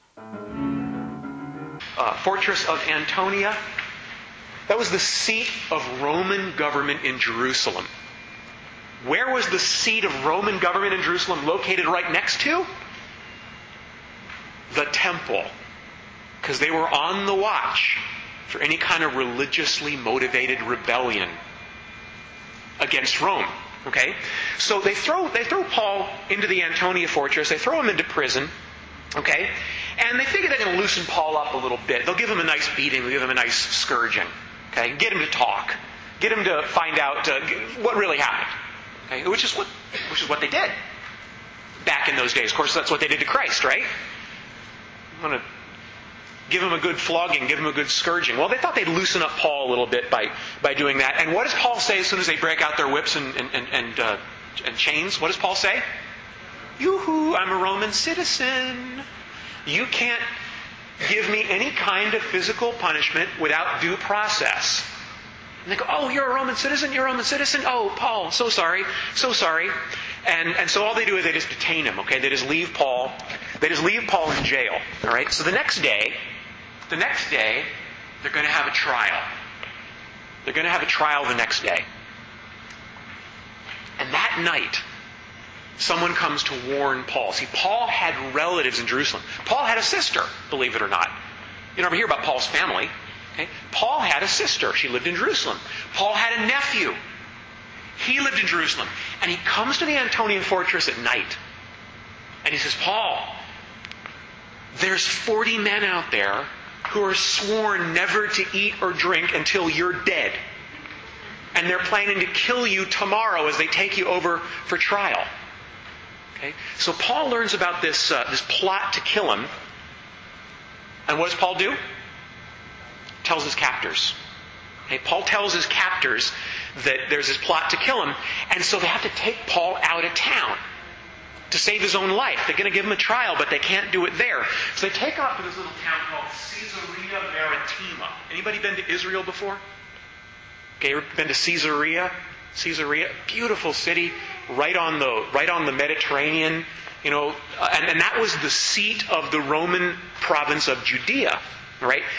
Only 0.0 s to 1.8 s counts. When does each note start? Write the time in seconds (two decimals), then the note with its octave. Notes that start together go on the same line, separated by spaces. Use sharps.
0.17 A2 A3
0.33 G#2 G#3
0.48 D2 C#3 F3 A3
0.63 F#2 F#3
0.78 E2 E3
0.93 E2 E3
1.08 D2 D3
1.23 C#2 C#3
1.38 D2 D3
1.54 D#2 D#3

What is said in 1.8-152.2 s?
uh, fortress of Antonia. That was the seat of Roman government in Jerusalem. Where was the seat of Roman government in Jerusalem located right next to? The temple. Because they were on the watch for any kind of religiously motivated rebellion against Rome. Okay? So they throw, they throw Paul into the Antonia fortress, they throw him into prison. Okay? And they figure they're going to loosen Paul up a little bit. They'll give him a nice beating, they'll give him a nice scourging. Okay? Get him to talk. Get him to find out uh, what really happened. Okay? Which is what which is what they did back in those days. Of course, that's what they did to Christ, right? I'm going to give him a good flogging, give him a good scourging. Well, they thought they'd loosen up Paul a little bit by, by doing that. And what does Paul say as soon as they break out their whips and, and, and, and, uh, and chains? What does Paul say? Yoo-hoo, I'm a Roman citizen. You can't give me any kind of physical punishment without due process. And they go, Oh, you're a Roman citizen? You're a Roman citizen? Oh, Paul, so sorry, so sorry. And, and so all they do is they just detain him, okay? They just leave Paul, they just leave Paul in jail, alright? So the next day, the next day, they're going to have a trial. They're going to have a trial the next day. And that night, someone comes to warn Paul. See, Paul had relatives in Jerusalem. Paul had a sister, believe it or not. You never hear about Paul's family. Okay? Paul had a sister. She lived in Jerusalem. Paul had a nephew. He lived in Jerusalem. And he comes to the Antonian fortress at night. And he says, Paul, there's 40 men out there who are sworn never to eat or drink until you're dead. And they're planning to kill you tomorrow as they take you over for trial. Okay? So Paul learns about this, uh, this plot to kill him. And what does Paul do? Tells his captors. Okay? Paul tells his captors that there's this plot to kill him, and so they have to take Paul out of town to save his own life. They're going to give him a trial, but they can't do it there. So they take off to this little town called Caesarea Maritima. Anybody been to Israel before? Okay, been to Caesarea? Caesarea, beautiful city, right on the right on the Mediterranean. You know, uh, and, and that was the seat of the Roman province of Judea. Right?